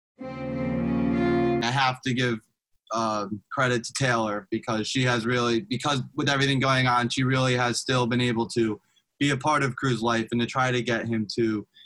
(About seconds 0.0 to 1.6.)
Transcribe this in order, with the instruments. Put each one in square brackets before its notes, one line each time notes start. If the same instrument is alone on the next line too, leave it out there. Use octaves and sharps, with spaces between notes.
[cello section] D#2 C#3 F3 C4
C4
C#4
F4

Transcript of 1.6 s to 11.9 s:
I have to give um, credit to Taylor because she has really because with everything going on, she really has still been able to be a part of Crew's life and to try to get him to